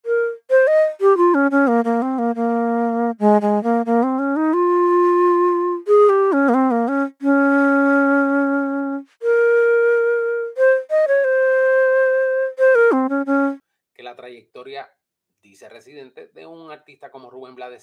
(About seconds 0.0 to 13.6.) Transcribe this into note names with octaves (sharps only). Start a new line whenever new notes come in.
A#4
C5
D#5
G4
F4
C#4
C#4
A#3
A#3
C4
A#3
A#3
G#3
G#3
A#3
A#3
C4
C#4
D#4
F4
G#4
G4
C#4
A#3
C4
A#3
C#4
C#4
A#4
C5
D#5
C#5
C5
C5
A#4
C4
C#4
C#4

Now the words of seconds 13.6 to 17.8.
que la trayectoria, dice Residente, de un artista como Rubén Blades